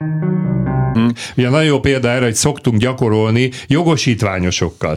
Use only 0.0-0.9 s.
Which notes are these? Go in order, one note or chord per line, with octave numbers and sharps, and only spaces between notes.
D#3
F#3
C2
C3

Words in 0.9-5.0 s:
Uh-huh. Ugye nagyon jó példa erre, hogy szoktunk gyakorolni jogosítványosokkal.